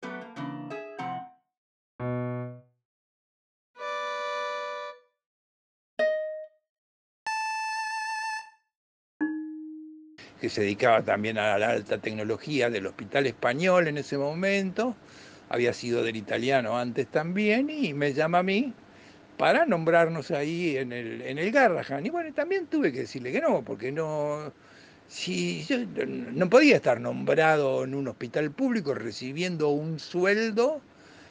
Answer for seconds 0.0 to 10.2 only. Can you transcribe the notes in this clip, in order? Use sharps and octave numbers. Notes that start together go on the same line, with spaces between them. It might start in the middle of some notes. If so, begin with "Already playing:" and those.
F#3 A3 B3 G4 B4
A#3
C#3 E3 A#3 D4
G#4 E5
A2 C3 F3 C4 F#5 A#5
B2
B4 D5
D#5
A5
D#4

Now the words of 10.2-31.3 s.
que se dedicaba también a la alta tecnología del Hospital Español en ese momento, había sido del italiano antes también, y me llama a mí para nombrarnos ahí en el, en el Garrahan. Y bueno, también tuve que decirle que no, porque no, si yo no podía estar nombrado en un hospital público recibiendo un sueldo